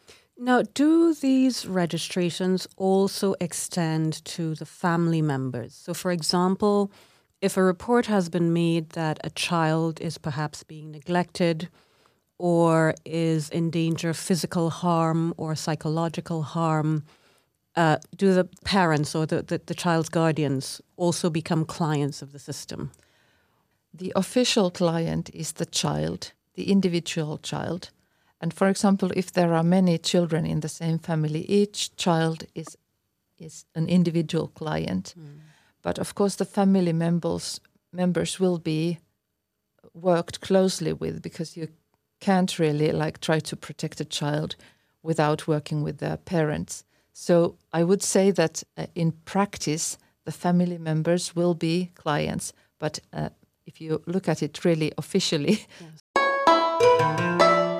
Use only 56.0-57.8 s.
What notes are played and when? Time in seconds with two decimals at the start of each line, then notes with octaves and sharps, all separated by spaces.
56.16 C#5
56.47 E4
56.80 A#4 B4
56.99 D#3
57.18 F3
57.40 D5 E5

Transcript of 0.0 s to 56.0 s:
Now, do these registrations also extend to the family members? So, for example, if a report has been made that a child is perhaps being neglected or is in danger of physical harm or psychological harm, uh, do the parents or the, the, the child's guardians also become clients of the system? The official client is the child, the individual child and for example, if there are many children in the same family, each child is is an individual client. Mm. But of course, the family members members will be worked closely with because you can't really like try to protect a child without working with their parents. So I would say that uh, in practice, the family members will be clients, but uh, if you look at it really officially, yes.